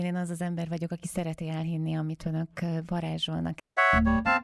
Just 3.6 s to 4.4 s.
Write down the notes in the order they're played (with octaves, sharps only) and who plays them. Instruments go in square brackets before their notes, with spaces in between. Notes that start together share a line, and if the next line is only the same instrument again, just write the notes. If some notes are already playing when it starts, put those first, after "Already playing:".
[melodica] C#5 E5 F#5
[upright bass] D1
[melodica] G3 C#5
[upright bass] B3 [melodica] C4 F5 A5